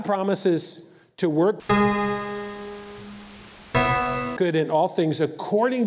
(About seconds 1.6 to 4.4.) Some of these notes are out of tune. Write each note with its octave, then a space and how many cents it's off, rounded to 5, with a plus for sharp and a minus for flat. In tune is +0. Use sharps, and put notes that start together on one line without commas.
G#3 -25 G#4 -10
B3 +0 E4 +0 C#5 -40